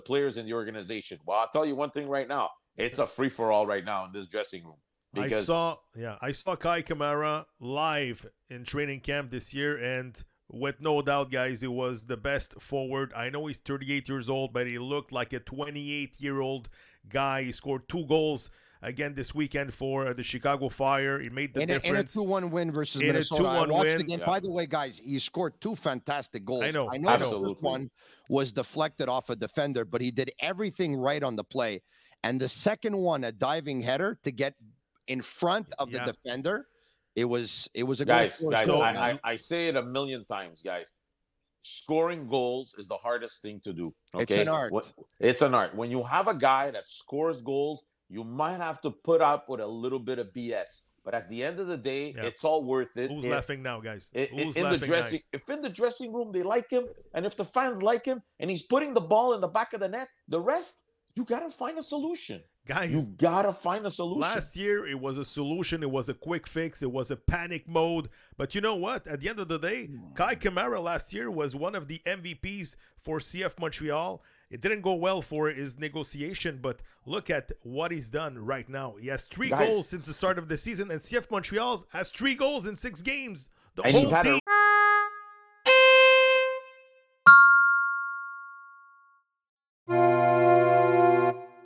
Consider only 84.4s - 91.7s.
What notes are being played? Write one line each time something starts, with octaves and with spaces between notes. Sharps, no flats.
G#4
C5
C#6 F6
B2 F4